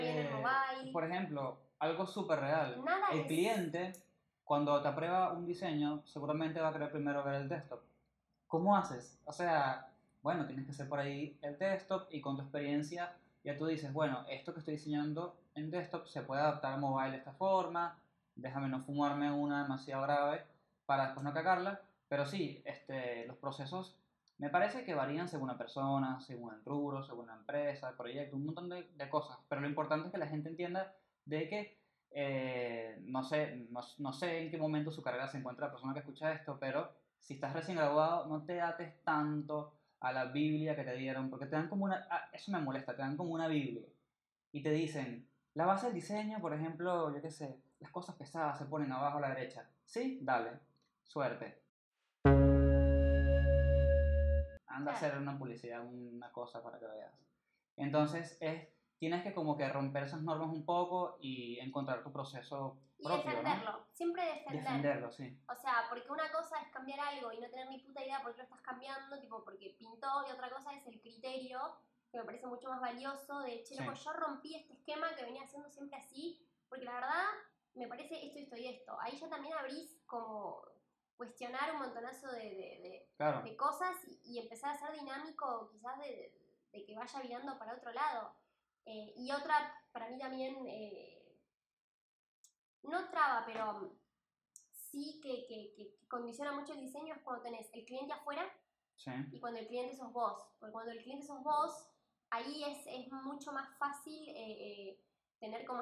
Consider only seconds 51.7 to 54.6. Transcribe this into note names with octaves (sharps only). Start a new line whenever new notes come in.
D2 C#3 C#5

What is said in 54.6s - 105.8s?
anda a hacer una publicidad, una cosa para que veas. Entonces, es, tienes que como que romper esas normas un poco y encontrar tu proceso y propio, ¿no? defenderlo, siempre defender. Defenderlo, sí. O sea, porque una cosa es cambiar algo y no tener ni puta idea por qué lo estás cambiando, tipo porque pintó, y otra cosa es el criterio que me parece mucho más valioso, de, che, loco, Sí. yo rompí este esquema que venía haciendo siempre así, porque la verdad me parece esto, esto y esto. Ahí ya también abrís como cuestionar un montonazo de, de- de- Claro. de cosas y, y empezar a ser dinámico, quizás de, de- de que vaya virando para otro lado. Eh, y otra, para mí también, eh, no traba, pero sí que, que- que- que condiciona mucho el diseño es cuando tenés el cliente afuera Sí. y cuando el cliente sos vos. Porque cuando el cliente sos vos, ahí es, es mucho más fácil eh, eh, tener como